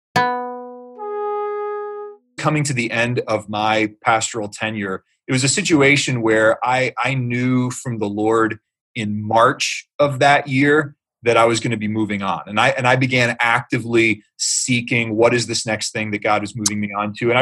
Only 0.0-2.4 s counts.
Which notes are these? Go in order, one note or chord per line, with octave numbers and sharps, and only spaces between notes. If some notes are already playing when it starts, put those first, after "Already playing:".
B3
G#4